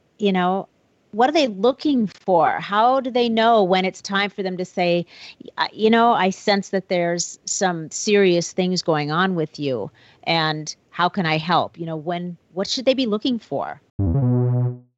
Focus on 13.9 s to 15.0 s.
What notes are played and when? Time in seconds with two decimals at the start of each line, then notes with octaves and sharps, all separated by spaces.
13.99 G2
14.07 E2
14.14 C#3
14.22 B2